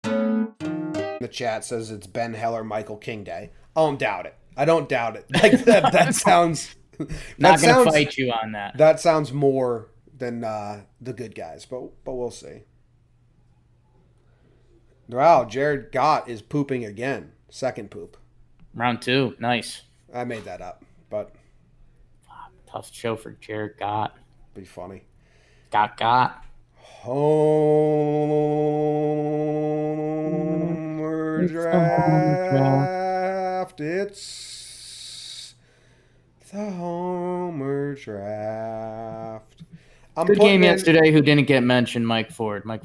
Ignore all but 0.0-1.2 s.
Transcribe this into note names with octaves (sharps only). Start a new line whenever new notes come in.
A3 B3 C#4
D#3 F3
D#4 G4